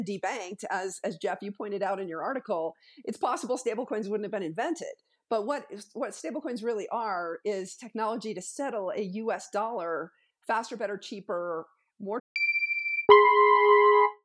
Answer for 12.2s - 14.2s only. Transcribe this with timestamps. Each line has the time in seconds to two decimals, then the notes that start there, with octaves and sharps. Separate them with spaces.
12.36 D7
13.09 G#4 B5 C6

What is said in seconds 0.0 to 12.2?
debanked, as, as Jeff, you pointed out in your article, it's possible stablecoins wouldn't have been invented. But what, what stablecoins really are is technology to settle a US dollar faster, better, cheaper, more